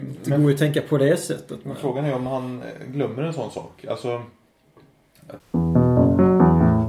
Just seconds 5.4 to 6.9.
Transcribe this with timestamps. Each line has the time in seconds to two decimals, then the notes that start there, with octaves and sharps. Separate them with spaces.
5.54 E2
5.75 B2
5.96 F#1
6.19 F#3
6.40 E2
6.60 A2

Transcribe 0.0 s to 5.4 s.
det Men- går ju att tänka på det sättet. men frågan är om han eh, glömmer en sån sak. Alltså, jag